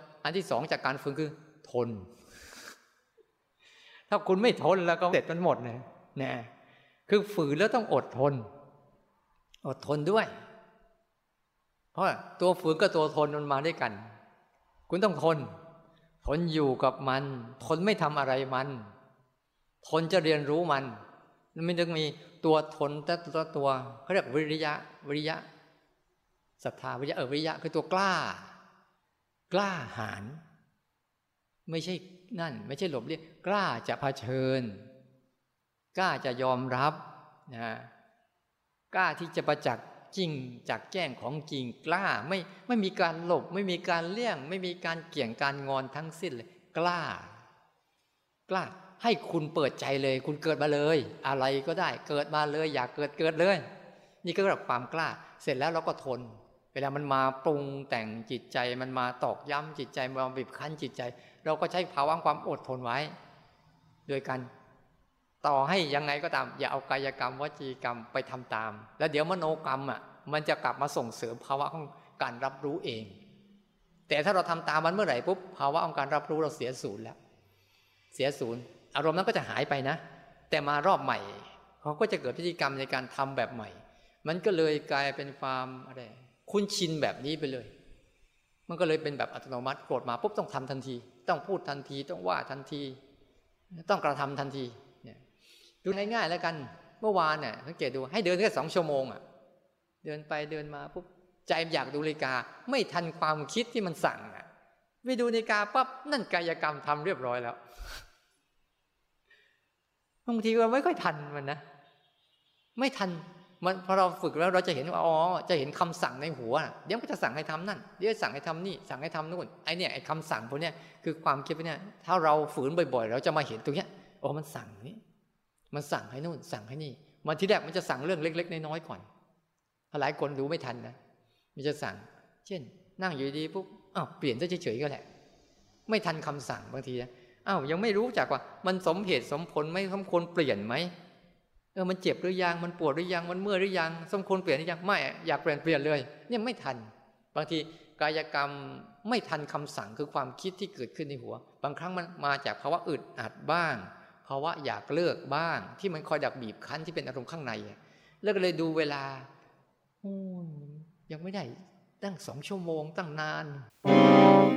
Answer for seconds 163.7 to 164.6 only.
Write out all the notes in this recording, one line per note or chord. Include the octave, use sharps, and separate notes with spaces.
C#3 G3 B3 C4 D#4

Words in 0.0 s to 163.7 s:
อันที่สองจากการฝืนคือทนถ้าคุณไม่ทนแล้วก็เสร็จมันหมดนะนะคือฝืนแล้วต้องอดทนอดทนด้วยเพราะตัวฝืนกับตัวทนมันมาด้วยกันคุณต้องทนทนอยู่กับมันทนไม่ทำอะไรมันทนจะเรียนรู้มันมันต้องมีตัวทนแต่ตัวตัวเขาเรียกวิริยะวิริยะศรัทธาวิยะเออวิยะคือตัวกล้ากล้าหาญไม่ใช่นั่น ไม่ใช่หลบเลี่ยงกล้าจะะเผชิญกล้าจะยอมรับนะกล้าที่จะประจักษ์จริงจากแจ้งของจริงกล้าไม่ไม่มีการหลบ ไม่มีการเลี่ยง ไม่มีการเกี่ยงการงอนทั้งสิ้นเลยกล้ากล้าให้คุณเปิดใจเลย คุณเกิดมาเลย อะไรก็ได้ เกิดมาเลย อยากเกิดเกิดเลยนี่ก็แบบความกล้าเสร็จแล้วเราก็ทนเวลามันมาปรุงแต่งจิตใจมันมาตอกย้ำจิตใจมาบีบคั้นจิตใจเราก็ใช้ภาวะความอดทนไว้โดยการต่อให้ยังไงก็ตาม อย่าเอากายกรรมวจีกรรมไปทำตาม แล้วเดี๋ยวมโนกรรมอะมันจะกลับมาส่งเสริมภาวะของการรับรู้เองแต่ถ้าเราทำตามมันเมื่อไหร่ปุ๊บภาวะของการรับรู้เราเสียศูนย์แล้วเสียศูนย์อารมณ์นั้นก็จะหายไปนะแต่มารอบใหม่เขาก็จะเกิดพฤติกรรมในการทำแบบใหม่มันก็เลยกลายเป็นความอะไรคุ้นชินแบบนี้ไปเลยมันก็เลยเป็นแบบอัตโนมัติโกรธมาปุ๊บต้องทำทันทีต้องพูดทันที ต้องว่าทันทีต้องกระทำทันทีเนี่ยดูง่ายๆแล้วกันเมื่อวานเนี่ยสังเกตดูให้เดินแค่สองชั่วโมงอะเดินไปเดินมาปุ๊บใจอยากดูนาฬิกาไม่ทันความคิดที่มันสั่งอะไปดูนาฬิกาปั๊บนั่นกายกรรมทำเรียบร้อยแล้วบางทีเราไม่ค่อยทันมันนะไม่ทันมันพอเราฝึกแล้วเราจะเห็นว่าอ๋อจะเห็นคำสั่งในหัวเดี๋ยวก็จะสั่งให้ทำนั่นเดี๋ยวสั่งให้ทำนี่สั่งให้ทำนู่นไอเนี่ยไอคำสั่งพวกเนี้ยคือความคิดพวกเนี้ยถ้าเราฝืนบ่อยๆ เราจะมาเห็นตรงเนี้ยโอ้มันสั่งนี้มันสั่งให้นู่น สั่งให้นี่มันที่แรกมันจะสั่งเรื่องเล็ก ๆ น้อยๆก่อนหลายคนดูไม่ทันนะมันจะสั่งเช่นนั่งอยู่ดีปุ๊บอ้าวเปลี่ยนซะเฉยๆก็แหละไม่ทันคำสั่งบางทีนะอ้าวยังไม่รู้จักว่า มันสมเหตุสมผลไหมสมควรเปลี่ยนไหมเออมันเจ็บหรือยังมันปวดหรือยังมันเมื่อยหรือยังสมควรเปลี่ยนหรือยังไม่อยากเปลี่ยนเปลี่ยนเลย เนี่ยไม่ทันบางทีกายกรรมไม่ทันคำสั่งคือความคิดที่เกิดขึ้นในหัว บางครั้งมันมาจากภาวะอึดอัดบ้างภาวะอยากเลิกบ้าง ที่มันคอยดักบีบคั้นที่เป็นอารมณ์ข้างในแล้วก็เลยดูเวลายังไม่ได้ตั้งสองชั่วโมงตั้งนาน